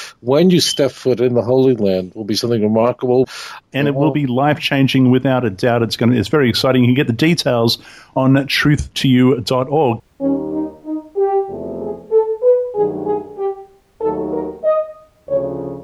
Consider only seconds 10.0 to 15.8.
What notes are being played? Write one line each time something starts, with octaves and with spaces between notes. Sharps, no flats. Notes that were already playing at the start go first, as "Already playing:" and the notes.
D#2 D#3 G3 C#4
D#4
D#4
G4
E2 C3 F3 A3
G#4
A4
B4
G2 D#3 F#3 A3 G#4
G#4
G4
D#2 D#3 F#3 A3 A4
A#4
D#5
D2 C#3 F3 C#5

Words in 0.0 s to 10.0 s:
when you step foot in the Holy Land will be something remarkable, and it will be life changing without a doubt. It's going to, it's very exciting. You can get the details on truth2you.org.